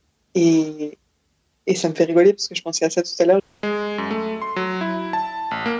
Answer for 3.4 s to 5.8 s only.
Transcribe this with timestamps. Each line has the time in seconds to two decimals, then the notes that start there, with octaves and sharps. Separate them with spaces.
3.63 G#3
3.98 F#2
4.11 A3
4.42 C6
4.56 F#3
4.81 E4
5.13 A5
5.51 A1
5.66 A#3